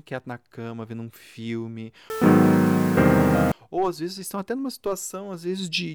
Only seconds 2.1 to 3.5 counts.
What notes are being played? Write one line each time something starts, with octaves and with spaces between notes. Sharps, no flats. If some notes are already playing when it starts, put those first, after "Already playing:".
Already playing: A4
G#2 D#3 F#3 B3
E2 C3 D#3 G3 A#4 C5
D#5 F5